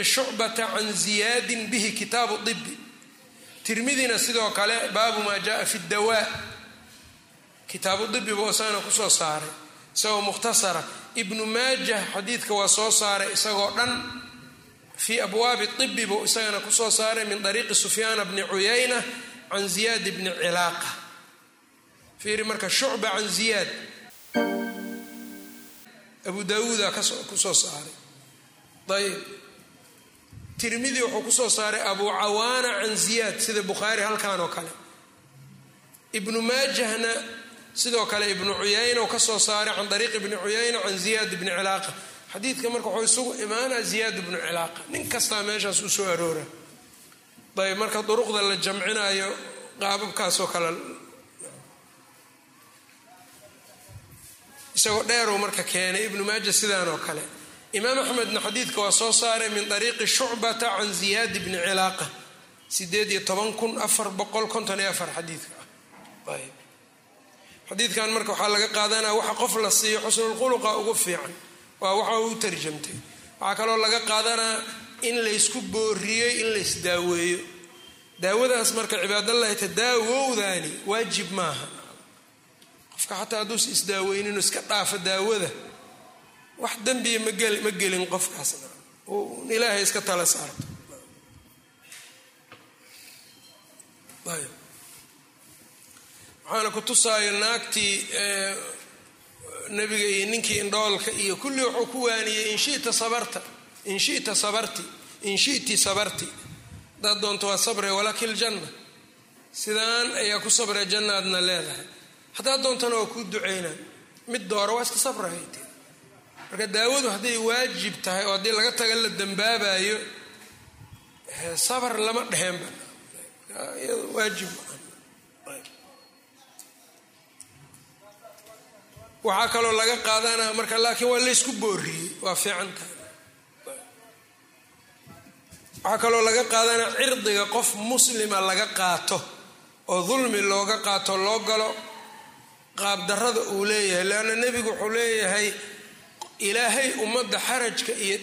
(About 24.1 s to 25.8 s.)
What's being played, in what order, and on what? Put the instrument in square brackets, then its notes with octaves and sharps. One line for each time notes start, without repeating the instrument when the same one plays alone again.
[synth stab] G3 A#3 D4 G6 C#7